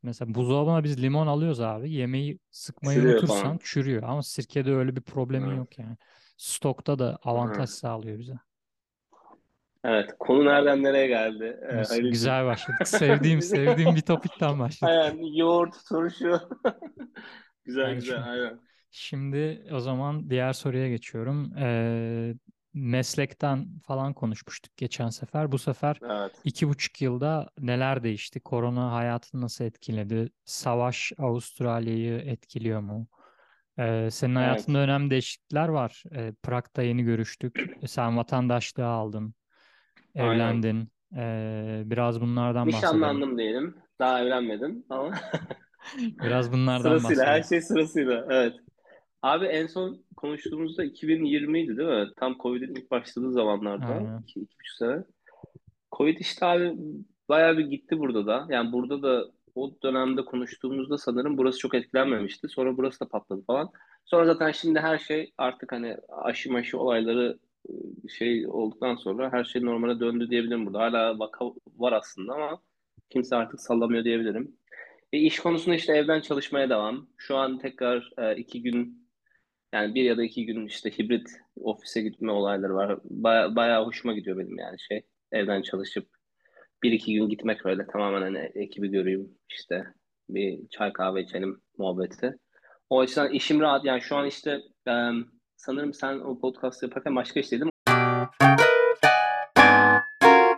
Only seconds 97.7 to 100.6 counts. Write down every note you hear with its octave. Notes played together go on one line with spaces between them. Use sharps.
B2 G4 D5
C#3 D5 G5
A#4 B4 D#5
D5 D#5 F#5 G#5
G#2 B3 C4 D4 D5 G#5
C#4 F4 F#4 A#4